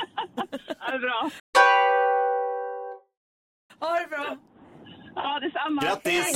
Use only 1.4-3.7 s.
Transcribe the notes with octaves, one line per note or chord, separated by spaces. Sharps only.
G4 B4 C#5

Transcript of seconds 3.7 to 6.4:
Ha det bra! Ja, detsamma. Grattis!